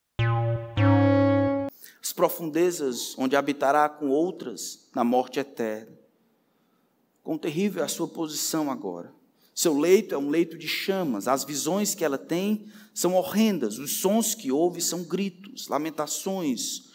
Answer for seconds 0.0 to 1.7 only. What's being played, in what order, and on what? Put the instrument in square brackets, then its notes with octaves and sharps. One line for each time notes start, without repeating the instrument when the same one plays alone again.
[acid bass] A#2
[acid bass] G#2 [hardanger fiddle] C#4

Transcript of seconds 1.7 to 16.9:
as profundezas onde habitará com outras na morte eterna. Quão terrível é a sua posição agora. Seu leito é um leito de chamas, as visões que ela tem são horrendas, os sons que ouve são gritos, lamentações,